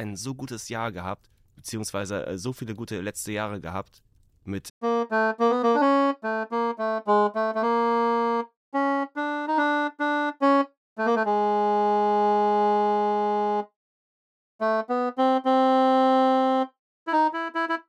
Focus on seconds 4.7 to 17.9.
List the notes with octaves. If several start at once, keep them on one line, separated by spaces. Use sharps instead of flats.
A#3
A3
A#3
B3
A#3
D4
C#4
A3
A#3
A3
G#3
A3
A3
A#3
C#4
D4
D#4
D4
D4
C#4
A3
A#3
A3
G#3
A3
B3
C4
C4
E4
D#4
E4
E4
E4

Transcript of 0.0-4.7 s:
ein so gutes Jahr gehabt, beziehungsweise äh, so viele gute letzte Jahre gehabt mit